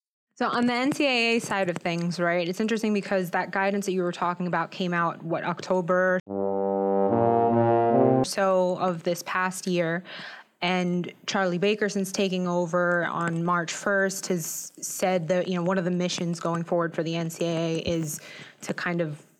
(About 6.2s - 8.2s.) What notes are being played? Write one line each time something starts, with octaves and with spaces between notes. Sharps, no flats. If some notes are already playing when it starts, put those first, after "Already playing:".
G2
A#2
A#2
C3